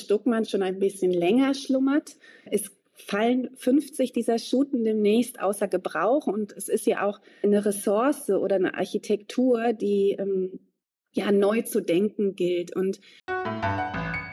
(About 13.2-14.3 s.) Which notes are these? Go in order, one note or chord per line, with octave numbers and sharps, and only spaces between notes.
F#4
A2
G2
F#5
A1
C#7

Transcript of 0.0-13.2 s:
Stuckmann schon ein bisschen länger schlummert. Es fallen 50 dieser Schuten demnächst außer Gebrauch und es ist ja auch eine Ressource oder eine Architektur, die ähm, ja neu zu denken gilt. Und